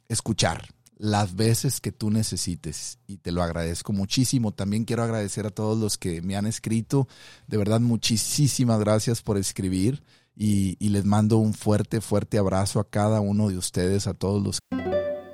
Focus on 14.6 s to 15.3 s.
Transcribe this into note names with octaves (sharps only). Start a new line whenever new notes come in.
C4
E5
F#4
D5